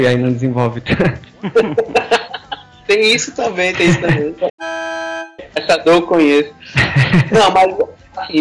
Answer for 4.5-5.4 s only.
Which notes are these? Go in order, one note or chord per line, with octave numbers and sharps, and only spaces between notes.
E4 G#5 G6